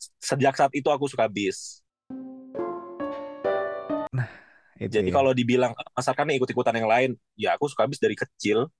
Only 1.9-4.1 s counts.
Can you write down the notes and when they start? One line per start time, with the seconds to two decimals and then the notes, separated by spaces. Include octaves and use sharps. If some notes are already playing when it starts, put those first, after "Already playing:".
2.10 C4
2.55 F4 A4 C#5
3.00 D4 C#5
3.44 G4 B4 D5 E5 G5
3.90 D4 D#5